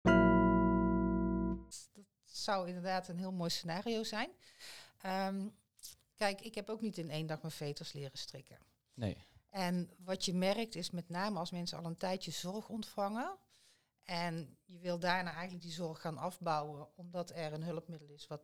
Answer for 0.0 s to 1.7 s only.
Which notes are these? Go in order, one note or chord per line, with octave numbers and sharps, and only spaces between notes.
A#1 F#3 A#3 E4 B5 F6